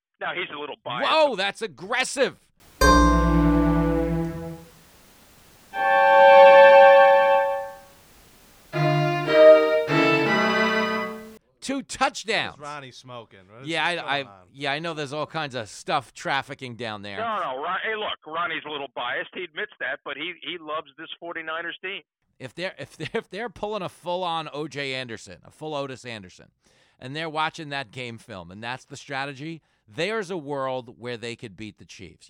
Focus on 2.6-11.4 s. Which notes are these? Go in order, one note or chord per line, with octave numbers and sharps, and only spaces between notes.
A#1 E3 D4 C5
C#5 G5 A5
D3 F4
D#4 G4 A#4 D#5
C#3 E3 A#3 E4 A4
B2 F#3 A3 B5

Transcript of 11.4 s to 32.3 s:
Two touchdowns. Is Ronnie smoking? What is Yeah, I, I yeah, I know. There's all kinds of stuff trafficking down there. No, no, Ron, hey, look, Ronnie's a little biased. He admits that, but he he loves this 49ers team. if they're if they're, if they're pulling a full on OJ Anderson, a full Otis Anderson, and they're watching that game film, and that's the strategy, there's a world where they could beat the Chiefs.